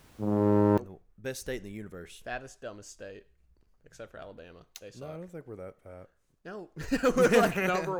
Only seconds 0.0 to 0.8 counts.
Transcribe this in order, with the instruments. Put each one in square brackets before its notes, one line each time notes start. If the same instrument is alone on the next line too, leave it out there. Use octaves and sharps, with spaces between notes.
[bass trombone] G#2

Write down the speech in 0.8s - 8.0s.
in the best state in the universe. Fattest, dumbest state, except for Alabama. They suck. No, I don't think we're that fat. No, we're like number